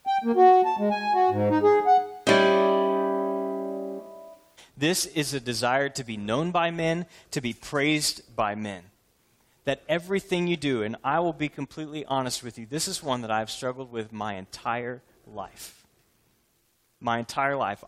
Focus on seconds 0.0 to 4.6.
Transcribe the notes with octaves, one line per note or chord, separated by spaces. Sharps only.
G5
A#3
F#4
A5
G#3
G#5
F#4
G#2
D#4
G#4
F#5
G3 C#4 D#4 E4 D5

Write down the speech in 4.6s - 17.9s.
This is a desire to be known by men, to be praised by men. That everything you do, and I will be completely honest with you, this is one that I've struggled with my entire life my entire life.